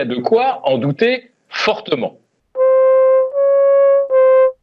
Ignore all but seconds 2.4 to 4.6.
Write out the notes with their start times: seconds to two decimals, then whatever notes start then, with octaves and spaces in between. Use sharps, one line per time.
2.57 C5
3.34 C#5
4.11 C5